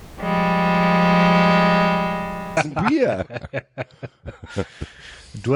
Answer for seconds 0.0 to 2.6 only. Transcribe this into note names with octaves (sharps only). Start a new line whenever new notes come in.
F3 G3 G#3